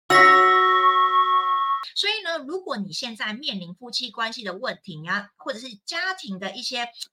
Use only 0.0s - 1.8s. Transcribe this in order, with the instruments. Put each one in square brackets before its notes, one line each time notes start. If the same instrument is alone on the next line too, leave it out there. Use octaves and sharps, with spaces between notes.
[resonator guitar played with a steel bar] F#4 C#5 [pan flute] C#6 [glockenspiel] E6 A#6 B6